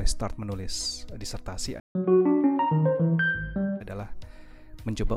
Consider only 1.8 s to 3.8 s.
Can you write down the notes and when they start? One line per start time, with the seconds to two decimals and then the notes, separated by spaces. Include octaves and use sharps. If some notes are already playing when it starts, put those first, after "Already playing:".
1.95 F#3
2.08 F#4
2.25 D4
2.44 C#4
2.59 A#5
2.71 D#3
2.86 C5
3.00 E3
3.19 G6
3.35 G#1
3.56 G3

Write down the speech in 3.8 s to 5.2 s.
adalah mencoba